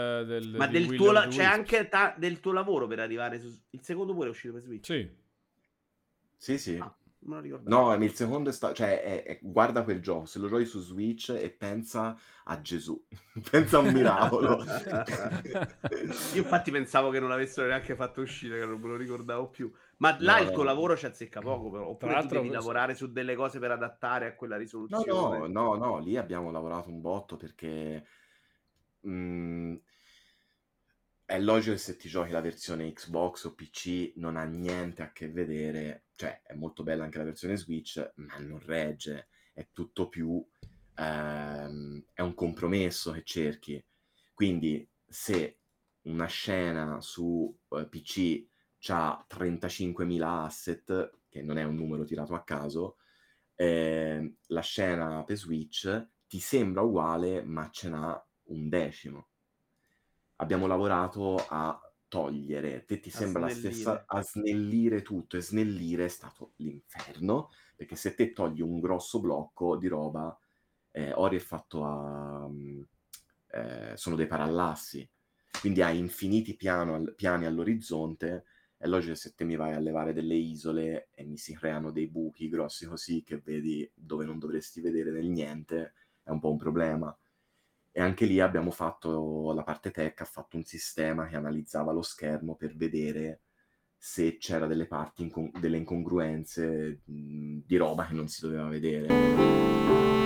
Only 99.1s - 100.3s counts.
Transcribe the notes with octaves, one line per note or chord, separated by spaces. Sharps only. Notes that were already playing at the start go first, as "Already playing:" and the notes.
Already playing: E2 D3 A3 B3
D3 G3 A3 C4 E4
D2 C3 G3 D4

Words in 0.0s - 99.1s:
del Ma del tuo, la- c'è anche ta- del tuo lavoro per arrivare su... Il secondo pure è uscito per Switch? Sì. Sì, sì. Ah, me lo ricordo. No, il secondo è stato... Cioè, è, è... guarda quel gioco, se lo giochi su Switch e pensa a Gesù. pensa a un miracolo. Io infatti pensavo che non l'avessero neanche fatto uscire, che non me lo ricordavo più. Ma là no, il tuo lavoro ci azzecca poco, però. oppure Tra devi lavorare su delle cose per adattare a quella risoluzione. No, no, no, no, lì abbiamo lavorato un botto perché... Mh, mm, è logico che se ti giochi la versione Xbox o PC non ha niente a che vedere, cioè è molto bella anche la versione Switch, ma non regge, è tutto più... Ehm, è un compromesso che cerchi. Quindi se una scena su eh, PC ha 35.000 asset, che non è un numero tirato a caso, eh, la scena per Switch ti sembra uguale, ma ce n'ha un decimo. Abbiamo lavorato a togliere, te ti a sembra snellire. la stessa, a snellire tutto e snellire è stato l'inferno, perché se te togli un grosso blocco di roba, eh, Ori è fatto a... Eh, sono dei parallassi, quindi hai infiniti piano, piani all'orizzonte è logico che se te mi vai a levare delle isole e mi si creano dei buchi grossi così che vedi dove non dovresti vedere nel niente, è un po' un problema. E anche lì abbiamo fatto, la parte tech ha fatto un sistema che analizzava lo schermo per vedere se c'era delle parti, incon- delle incongruenze mh, di roba che non si doveva vedere,